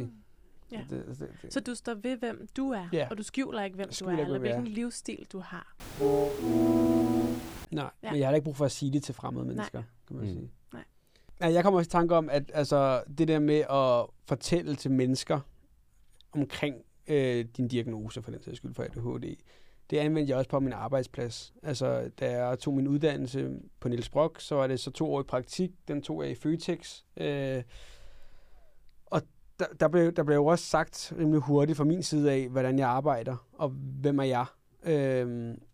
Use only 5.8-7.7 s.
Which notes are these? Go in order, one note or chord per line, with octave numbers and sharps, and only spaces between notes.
D3 G#4
A#2 B3 E4